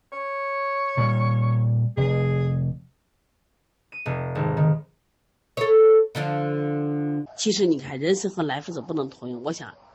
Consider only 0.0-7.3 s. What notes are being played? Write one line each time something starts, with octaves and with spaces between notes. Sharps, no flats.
C#5
A#2 G3
F1 G#4
D#7
F1
G#1
D#3
A4 C#5
D3 F3 D4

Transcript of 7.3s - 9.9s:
其实你看人参和莱菔子不能同用，我想